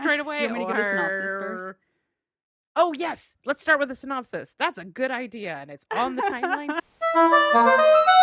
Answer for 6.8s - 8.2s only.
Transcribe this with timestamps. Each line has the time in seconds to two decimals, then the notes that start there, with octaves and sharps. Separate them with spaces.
7.02 E5
7.15 E4
7.32 D5
7.53 A#3
7.66 C5
7.78 D#5
7.94 E6
8.07 F#5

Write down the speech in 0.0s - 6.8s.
right away? You want me to give a synopsis first? or- Oh, yes. Let's start with a synopsis. That's a good idea. And it's on the timeline,